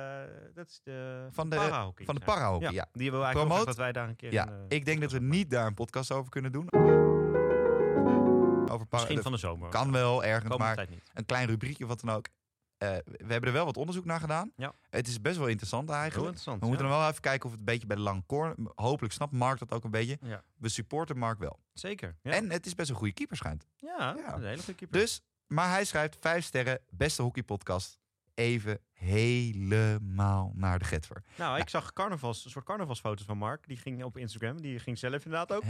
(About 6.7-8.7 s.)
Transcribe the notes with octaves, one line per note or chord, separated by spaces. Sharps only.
D#2 D#3 F#3 G#4
G#4
A#4
B4
B4
A#4
G#4
G#2 F#3 C#4
B3
C#4
F#4
F4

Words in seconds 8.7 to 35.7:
Over para- Misschien van de zomer. kan wel ergens, maar een klein rubriekje of wat dan ook. Eh, we hebben er wel wat onderzoek naar gedaan. Ja. Het is best wel interessant Heel eigenlijk. interessant. We moeten ja. dan wel even kijken of het een beetje bij de lange corner... Hopelijk snapt Mark dat ook een beetje. Ja, We supporten Mark wel. zeker. Ja, En het is best een goede keeper schijnt. ja, een hele goede keeper. Dus, maar hij schrijft vijf sterren, beste hockeypodcast. Even helemaal naar de Getver. Nou, ik zag carnavals, een soort carnavalsfoto's van Mark. Die ging op Instagram. Die ging zelf inderdaad ook.